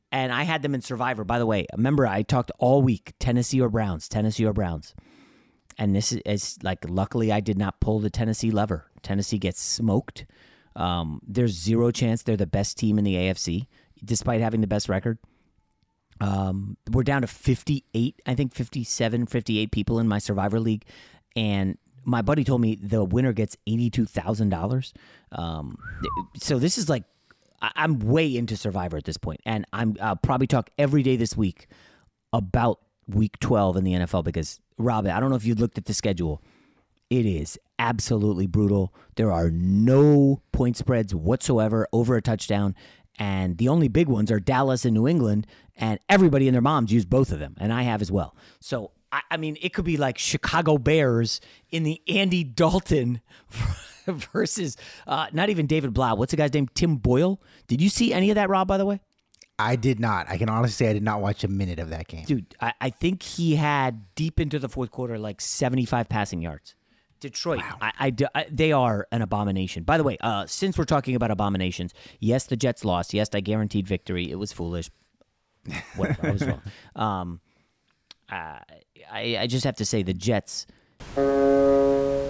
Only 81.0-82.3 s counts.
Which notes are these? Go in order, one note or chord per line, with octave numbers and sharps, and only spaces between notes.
C#3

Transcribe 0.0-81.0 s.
And I had them in Survivor. By the way, remember I talked all week Tennessee or Browns, Tennessee or Browns. And this is, is like, luckily, I did not pull the Tennessee lever. Tennessee gets smoked. Um, there's zero chance they're the best team in the AFC, despite having the best record. Um, we're down to 58, I think 57, 58 people in my Survivor League. And my buddy told me the winner gets $82,000. Um, so this is like I'm way into Survivor at this point, and I'm I'll probably talk every day this week about Week 12 in the NFL because Rob, I don't know if you looked at the schedule. It is absolutely brutal. There are no point spreads whatsoever over a touchdown, and the only big ones are Dallas and New England, and everybody and their moms use both of them, and I have as well. So I, I mean, it could be like Chicago Bears in the Andy Dalton. versus uh, not even David Blough. What's the guy's name? Tim Boyle. Did you see any of that, Rob? By the way, I did not. I can honestly say I did not watch a minute of that game, dude. I, I think he had deep into the fourth quarter like seventy-five passing yards. Detroit, wow. I, I, I, they are an abomination. By the way, uh, since we're talking about abominations, yes, the Jets lost. Yes, I guaranteed victory. It was foolish. Whatever, I was wrong. Um, uh, I, I just have to say the Jets